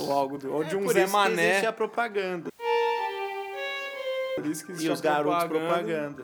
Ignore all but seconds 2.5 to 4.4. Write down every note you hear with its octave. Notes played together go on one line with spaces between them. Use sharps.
A#4 A5
G4
C#5
C5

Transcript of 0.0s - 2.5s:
Ou algo do, ou É de um por Zé isso que Mané. existe a propaganda.